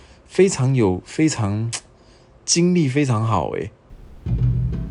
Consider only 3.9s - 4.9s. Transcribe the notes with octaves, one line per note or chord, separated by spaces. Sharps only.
A1 A#2 F3
C#2 B2
A3 B3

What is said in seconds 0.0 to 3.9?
非常有非常精力非常好诶，